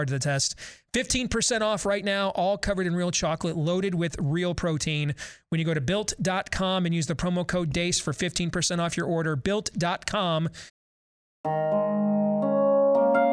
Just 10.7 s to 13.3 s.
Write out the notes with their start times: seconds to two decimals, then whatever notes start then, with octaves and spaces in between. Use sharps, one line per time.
11.45 D#3
11.72 G#3
12.42 C#4
12.95 A#3
13.14 F5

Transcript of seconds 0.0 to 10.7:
to the test, 15% off right now, all covered in real chocolate, loaded with real protein. When you go to built.com and use the promo code DEACE for 15% off your order, built.com,